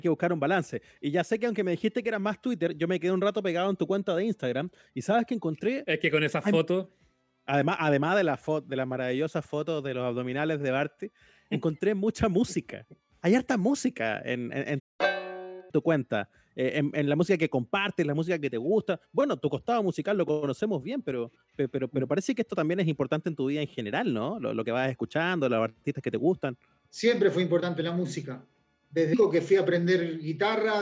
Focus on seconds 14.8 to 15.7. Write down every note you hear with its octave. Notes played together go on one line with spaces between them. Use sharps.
F#3 F#4 D5 G5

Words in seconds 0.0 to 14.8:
que buscar un balance. Y ya sé que aunque me dijiste que era más Twitter, yo me quedé un rato pegado en tu cuenta de Instagram. Y sabes que encontré... Es que con esas fotos... Además, además de, la de las maravillosas fotos de los abdominales de Barty, encontré mucha música hay harta música en,